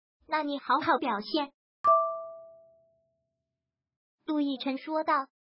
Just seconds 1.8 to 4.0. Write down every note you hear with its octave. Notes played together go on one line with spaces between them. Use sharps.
E5 D6